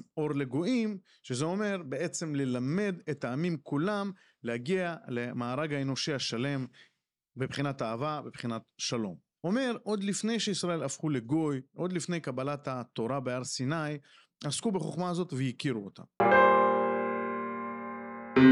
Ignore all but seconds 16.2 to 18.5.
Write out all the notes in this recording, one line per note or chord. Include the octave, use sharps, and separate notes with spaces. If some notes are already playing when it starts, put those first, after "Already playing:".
Already playing: A#2 G3 A#3
C5
C3